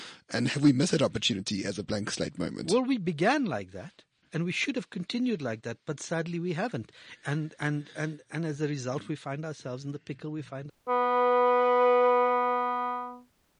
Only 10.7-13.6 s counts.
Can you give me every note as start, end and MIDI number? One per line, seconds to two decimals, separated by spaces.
10.89 13.22 59
10.89 12.76 71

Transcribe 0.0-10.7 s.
And have we missed that opportunity as a blank slate moment? Well, we began like that. And we should have continued like that, but sadly we haven't. And, and, and, and as a result, we find ourselves in the pickle we find